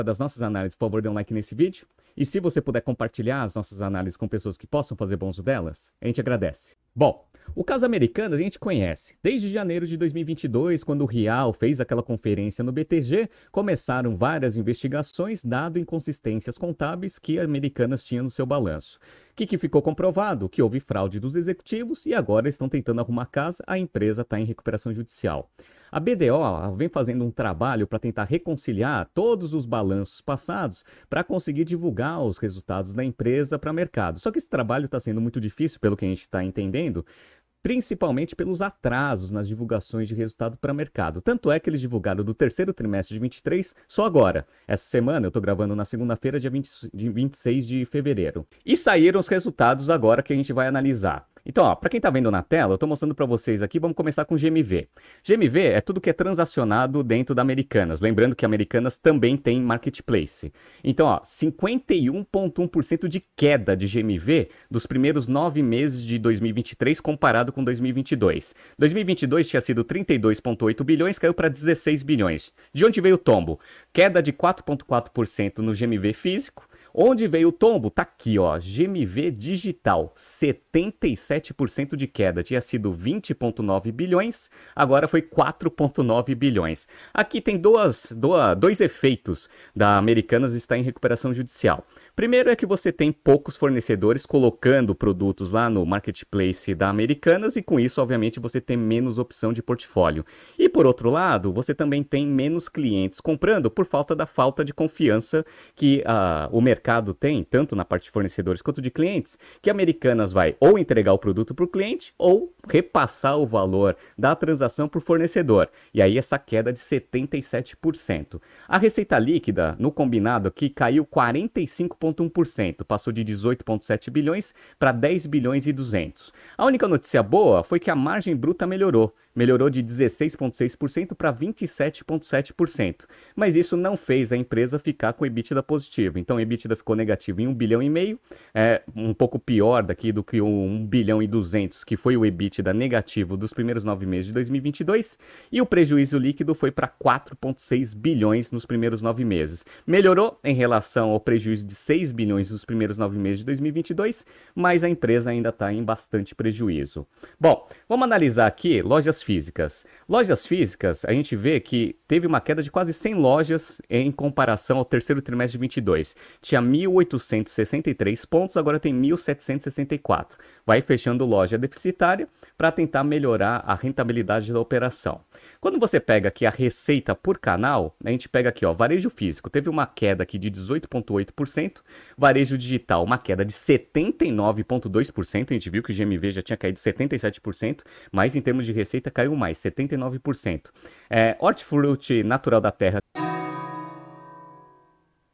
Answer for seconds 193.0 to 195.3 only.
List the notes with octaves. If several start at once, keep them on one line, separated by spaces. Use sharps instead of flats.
C#3 E3 D#4 F#4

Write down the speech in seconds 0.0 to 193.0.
das nossas análises, por favor, dê um like nesse vídeo. E se você puder compartilhar as nossas análises com pessoas que possam fazer bom uso delas, a gente agradece. Bom, o caso Americanas a gente conhece. Desde janeiro de 2022, quando o Real fez aquela conferência no BTG, começaram várias investigações, dado inconsistências contábeis que a Americanas tinha no seu balanço. O que, que ficou comprovado? Que houve fraude dos executivos e agora estão tentando arrumar casa, a empresa está em recuperação judicial. A BDO vem fazendo um trabalho para tentar reconciliar todos os balanços passados para conseguir divulgar os resultados da empresa para o mercado. Só que esse trabalho está sendo muito difícil, pelo que a gente está entendendo, principalmente pelos atrasos nas divulgações de resultado para mercado. Tanto é que eles divulgaram do terceiro trimestre de 23 só agora. Essa semana, eu estou gravando na segunda-feira, dia 20, de 26 de fevereiro. E saíram os resultados agora que a gente vai analisar. Então, para quem está vendo na tela, eu estou mostrando para vocês aqui, vamos começar com GMV. GMV é tudo que é transacionado dentro da Americanas, lembrando que Americanas também tem marketplace. Então, ó, 51,1% de queda de GMV dos primeiros nove meses de 2023 comparado com 2022. 2022 tinha sido 32,8 bilhões, caiu para 16 bilhões. De onde veio o tombo? Queda de 4,4% no GMV físico, Onde veio o tombo? Tá aqui, ó. GMV digital, 77% de queda. Tinha sido 20,9 bilhões, agora foi 4,9 bilhões. Aqui tem duas, duas, dois efeitos da Americanas estar em recuperação judicial. Primeiro é que você tem poucos fornecedores colocando produtos lá no marketplace da Americanas e com isso, obviamente, você tem menos opção de portfólio. E por outro lado, você também tem menos clientes comprando por falta da falta de confiança que uh, o mercado tem, tanto na parte de fornecedores quanto de clientes, que a Americanas vai ou entregar o produto para o cliente ou repassar o valor da transação para o fornecedor. E aí essa queda de 77%. A receita líquida no combinado aqui caiu 45 4,1%, passou de 18,7 bilhões para 10 bilhões e 200. A única notícia boa foi que a margem bruta melhorou, melhorou de 16,6% para 27,7%. Mas isso não fez a empresa ficar com EBITDA positivo. Então, o EBITDA ficou negativo em 1 bilhão e meio, é um pouco pior daqui do que o 1 bilhão e 200, que foi o EBITDA negativo dos primeiros nove meses de 2022, e o prejuízo líquido foi para 4,6 bilhões nos primeiros nove meses. Melhorou em relação ao prejuízo de 6 bilhões nos primeiros nove meses de 2022, mas a empresa ainda está em bastante prejuízo. Bom, vamos analisar aqui lojas físicas. Lojas físicas, a gente vê que teve uma queda de quase 100 lojas em comparação ao terceiro trimestre de 22. Tinha 1.863 pontos, agora tem 1.764. Vai fechando loja deficitária para tentar melhorar a rentabilidade da operação. Quando você pega aqui a receita por canal, a gente pega aqui, ó, varejo físico, teve uma queda aqui de 18,8%, varejo digital, uma queda de 79,2%, a gente viu que o GMV já tinha caído 77%, mas em termos de receita caiu mais, 79%. É, hortifruti natural da terra